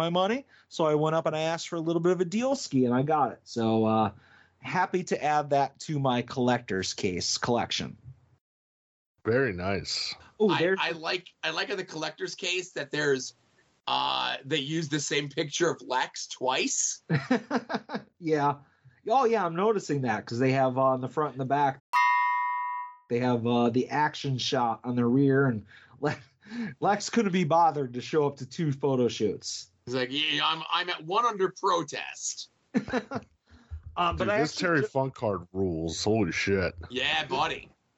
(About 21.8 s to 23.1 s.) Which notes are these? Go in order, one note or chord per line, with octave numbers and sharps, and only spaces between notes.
B5 C#6 D#6 A#6 C7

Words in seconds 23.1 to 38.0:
they have uh, the action shot on the rear, and Le- Lex couldn't be bothered to show up to two photo shoots. He's like, yeah, I'm I'm at one under protest. Um, Dude, but I this actually Terry ju- Funk card rules. Holy shit. Yeah, buddy.